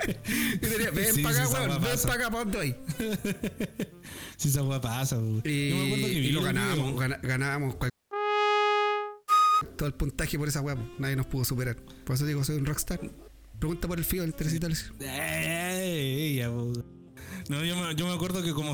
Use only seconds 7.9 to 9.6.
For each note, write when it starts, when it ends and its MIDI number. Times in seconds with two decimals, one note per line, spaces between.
8.14 9.18 68
9.29 9.58 87